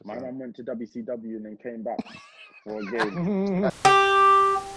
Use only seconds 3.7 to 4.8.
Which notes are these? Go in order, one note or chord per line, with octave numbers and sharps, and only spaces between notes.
G4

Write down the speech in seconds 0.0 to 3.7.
My man went to WCW and then came back for a game.